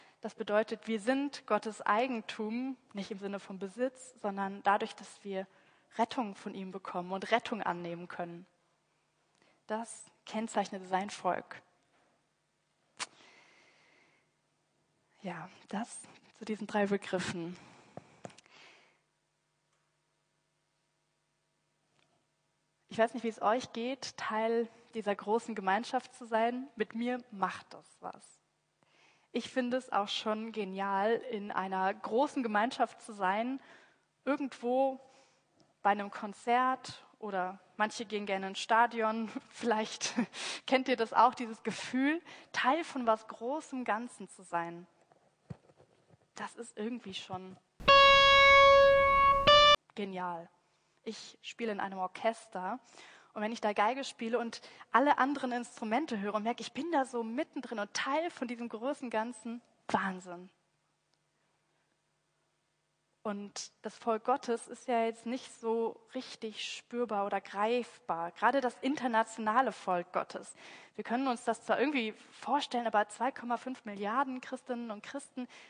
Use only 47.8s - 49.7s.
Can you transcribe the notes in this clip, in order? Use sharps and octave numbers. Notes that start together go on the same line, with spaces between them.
C#5
D5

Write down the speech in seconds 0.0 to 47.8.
das bedeutet, wir sind Gottes Eigentum, nicht im Sinne von Besitz, sondern dadurch, dass wir Rettung von ihm bekommen und Rettung annehmen können. Das kennzeichnet sein Volk. Ja, das zu diesen drei Begriffen. Ich weiß nicht, wie es euch geht, Teil dieser großen Gemeinschaft zu sein. Mit mir macht das was. Ich finde es auch schon genial, in einer großen Gemeinschaft zu sein, irgendwo bei einem Konzert oder manche gehen gerne ins Stadion. Vielleicht kennt ihr das auch, dieses Gefühl, Teil von was Großem Ganzen zu sein. Das ist irgendwie schon